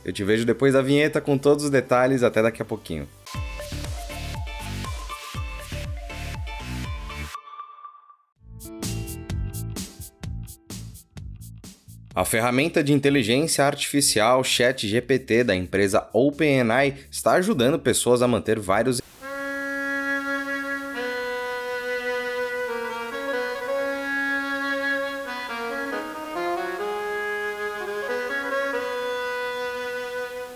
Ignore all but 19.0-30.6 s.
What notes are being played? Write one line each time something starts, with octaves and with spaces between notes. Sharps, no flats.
C#4 C#5
B3 B4
A#3 A#4
B4
A#3 A#4
C#4 C#5
C#5
B3 B4
C#5
B4
C#4 C#5
B3 B4
A#3 A#4
C#4
C#4
G#3 B3 D#4
D#4
D#4
F3 F4
F#3 F#4
G#3 G#4
F#4
G#3 G#4
C#5
B3 B4
C#4 C#5
B4
C#4 C#5
B3 B4